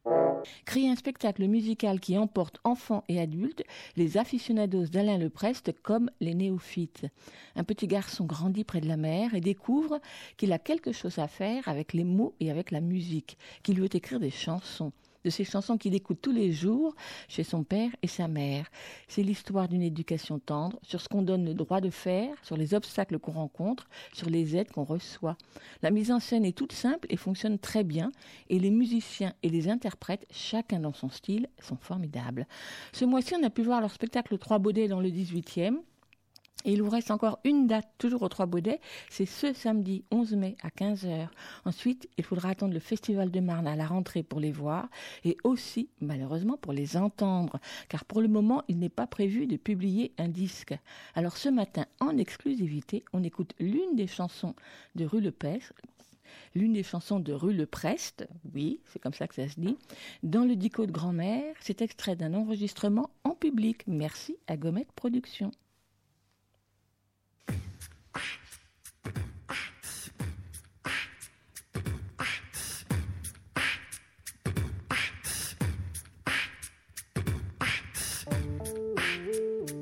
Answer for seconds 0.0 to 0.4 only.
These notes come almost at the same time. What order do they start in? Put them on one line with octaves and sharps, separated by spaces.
A#2 E3 C#3